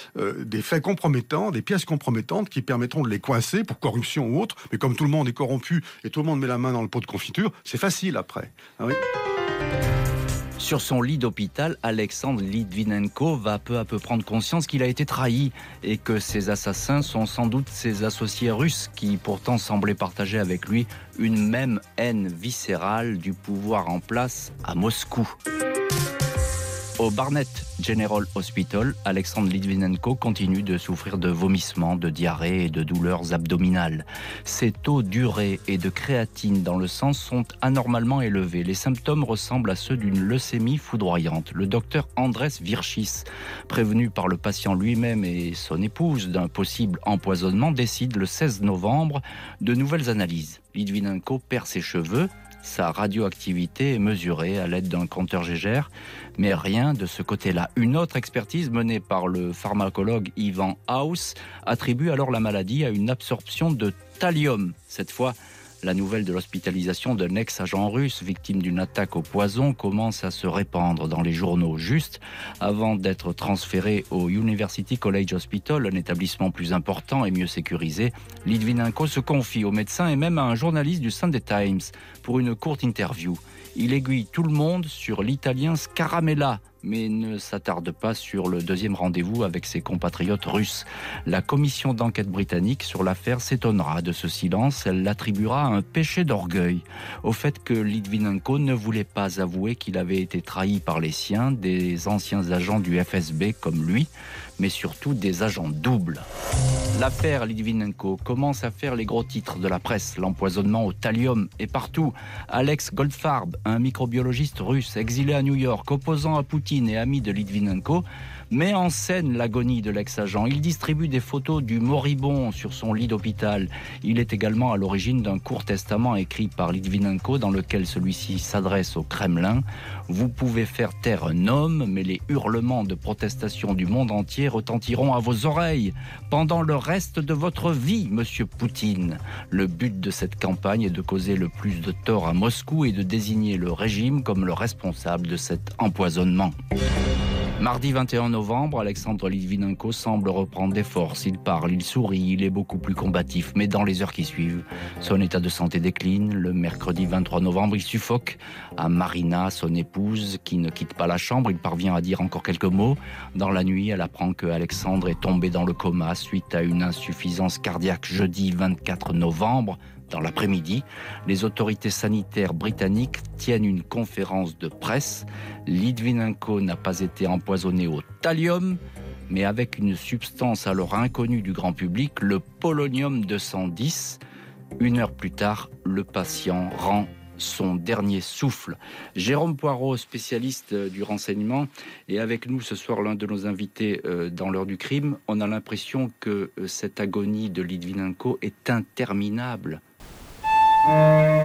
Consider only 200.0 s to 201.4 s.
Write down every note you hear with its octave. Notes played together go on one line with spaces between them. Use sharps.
A5
D#3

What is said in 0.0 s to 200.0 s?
euh, des, faits compromettants, des pièces compromettantes qui permettront de les coincer pour corruption ou autre. Mais comme tout le monde est corrompu et tout le monde met la main dans le pot de confiture, c'est facile après. Ah oui. Sur son lit d'hôpital, Alexandre Litvinenko va peu à peu prendre conscience qu'il a été trahi et que ses assassins sont sans doute ses associés russes qui pourtant semblaient partager avec lui une même haine viscérale du pouvoir en place à Moscou. Au Barnett General Hospital, Alexandre Litvinenko continue de souffrir de vomissements, de diarrhée et de douleurs abdominales. Ses taux d'urée et de créatine dans le sang sont anormalement élevés. Les symptômes ressemblent à ceux d'une leucémie foudroyante. Le docteur Andrés Virchis, prévenu par le patient lui-même et son épouse d'un possible empoisonnement, décide le 16 novembre de nouvelles analyses. Litvinenko perd ses cheveux, sa radioactivité est mesurée à l'aide d'un compteur Gégère, mais rien de ce côté-là. Une autre expertise menée par le pharmacologue Ivan Haus attribue alors la maladie à une absorption de thallium, cette fois la nouvelle de l'hospitalisation d'un ex-agent russe victime d'une attaque au poison commence à se répandre dans les journaux juste avant d'être transféré au University College Hospital, un établissement plus important et mieux sécurisé. Litvinenko se confie aux médecins et même à un journaliste du Sunday Times pour une courte interview. Il aiguille tout le monde sur l'italien Scaramella, mais ne s'attarde pas sur le deuxième rendez-vous avec ses compatriotes russes. La commission d'enquête britannique sur l'affaire s'étonnera de ce silence. Elle l'attribuera à un péché d'orgueil, au fait que Litvinenko ne voulait pas avouer qu'il avait été trahi par les siens, des anciens agents du FSB comme lui, mais surtout des agents doubles. L'affaire Litvinenko commence à faire les gros titres de la presse. L'empoisonnement au thallium est partout. Alex Goldfarb, un microbiologiste russe exilé à New York, opposant à Poutine et ami de Litvinenko, met en scène l'agonie de l'ex-agent. Il distribue des photos du moribond sur son lit d'hôpital. Il est également à l'origine d'un court testament écrit par Litvinenko dans lequel celui-ci s'adresse au Kremlin. Vous pouvez faire taire un homme, mais les hurlements de protestation du monde entier retentiront à vos oreilles pendant le reste de votre vie, monsieur Poutine. Le but de cette campagne est de causer le plus de tort à Moscou et de désigner le régime comme le responsable de cet empoisonnement. Mardi 21 novembre, Alexandre Litvinenko semble reprendre des forces. Il parle, il sourit, il est beaucoup plus combatif. Mais dans les heures qui suivent, son état de santé décline. Le mercredi 23 novembre, il suffoque. À Marina, son épouse, qui ne quitte pas la chambre, il parvient à dire encore quelques mots. Dans la nuit, elle apprend que Alexandre est tombé dans le coma suite à une insuffisance cardiaque jeudi 24 novembre. Dans l'après-midi, les autorités sanitaires britanniques tiennent une conférence de presse. Litvinenko n'a pas été empoisonné au thallium, mais avec une substance alors inconnue du grand public, le polonium 210. Une heure plus tard, le patient rend son dernier souffle. Jérôme Poirot, spécialiste du renseignement, est avec nous ce soir l'un de nos invités euh, dans l'heure du crime. On a l'impression que euh, cette agonie de Litvinenko est interminable.